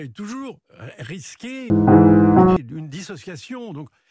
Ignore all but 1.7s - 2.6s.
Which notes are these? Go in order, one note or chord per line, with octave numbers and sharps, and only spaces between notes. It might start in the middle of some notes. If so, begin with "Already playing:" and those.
Already playing: G#2 E3
G#2 E3
F#3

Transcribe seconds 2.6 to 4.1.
une dissociation. Donc,